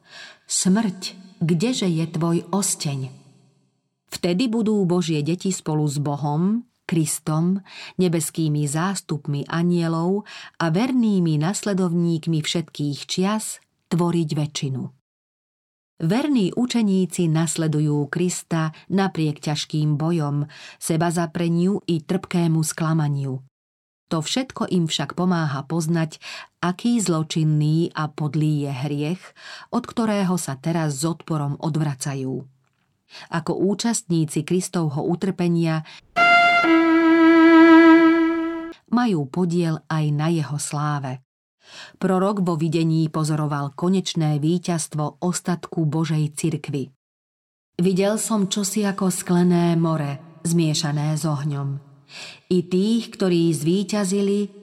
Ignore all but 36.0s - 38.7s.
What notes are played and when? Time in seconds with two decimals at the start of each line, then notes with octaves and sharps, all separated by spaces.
36.17 F5
36.67 E4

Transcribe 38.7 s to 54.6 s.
majú podiel aj na jeho sláve. Prorok vo videní pozoroval konečné víťazstvo ostatku Božej cirkvy. Videl som čosi ako sklené more, zmiešané s ohňom. I tých, ktorí zvíťazili,